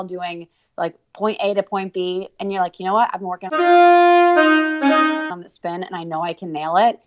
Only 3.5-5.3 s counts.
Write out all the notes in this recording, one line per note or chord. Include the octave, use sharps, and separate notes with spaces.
D#4
F4
D#4
C#4
D#4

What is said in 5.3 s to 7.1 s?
on this spin and I know I can nail it.